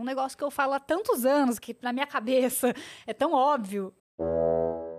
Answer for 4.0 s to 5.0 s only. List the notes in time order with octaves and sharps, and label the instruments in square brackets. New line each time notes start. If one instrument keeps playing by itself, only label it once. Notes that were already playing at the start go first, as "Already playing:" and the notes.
[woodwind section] E2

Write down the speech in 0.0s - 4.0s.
Um negócio que eu falo há tantos anos, que na minha cabeça é tão óbvio.